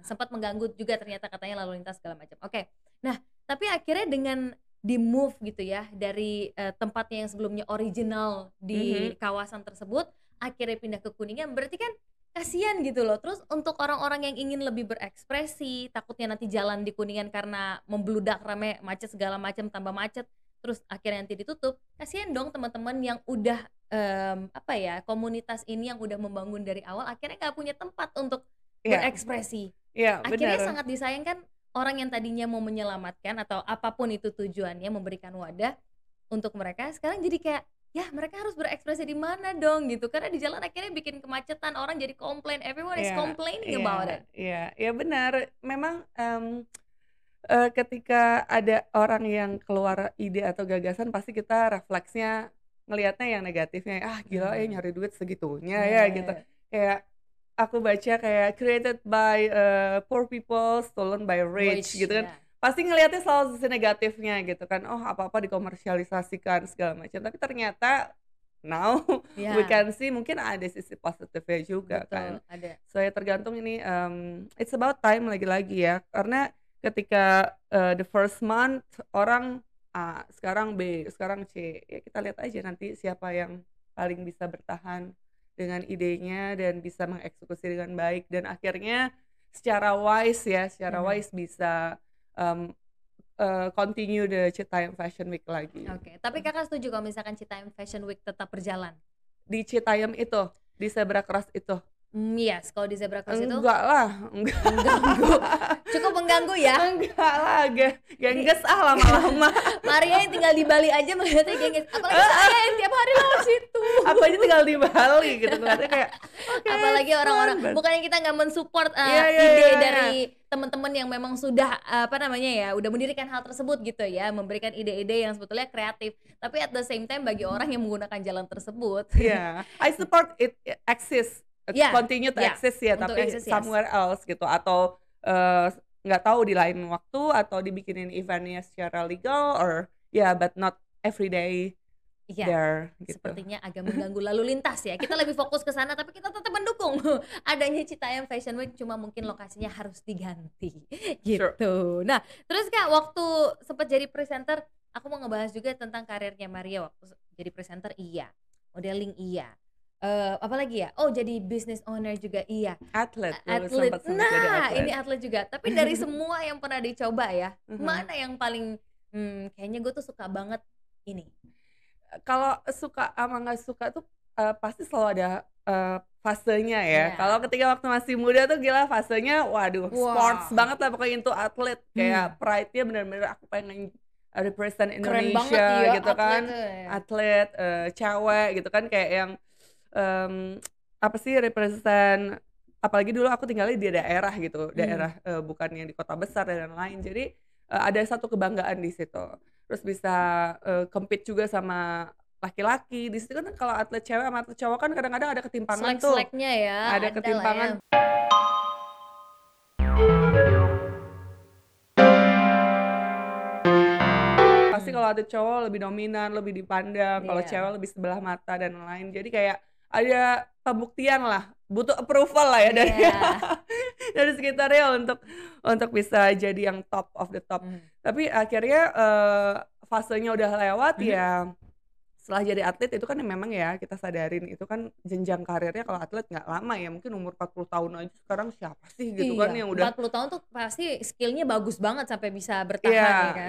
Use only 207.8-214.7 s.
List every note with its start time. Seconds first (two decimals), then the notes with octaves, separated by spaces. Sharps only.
207.93 D5 F5 G#5
208.31 C6 D#6
209.79 C2
209.97 A4
210.09 E3
210.21 A#4
210.33 G#2 C#5
210.46 F#2 G4
211.97 G3 G#3 C4 C5 D5 F5
213.65 F3 F4
214.00 C2
214.38 F#4 G4 A4 B4 G5